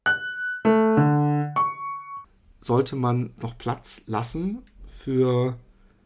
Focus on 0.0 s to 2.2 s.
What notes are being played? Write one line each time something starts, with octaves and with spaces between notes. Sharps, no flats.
F#6
A3
D3
C#6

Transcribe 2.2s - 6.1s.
sollte man noch Platz lassen für